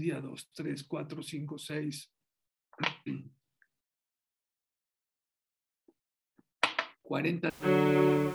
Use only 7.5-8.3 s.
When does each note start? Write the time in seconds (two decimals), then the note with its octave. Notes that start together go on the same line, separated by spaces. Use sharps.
7.63 D3 F#3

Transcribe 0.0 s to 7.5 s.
día, dos, tres, cuatro, cinco, seis. Cuarenta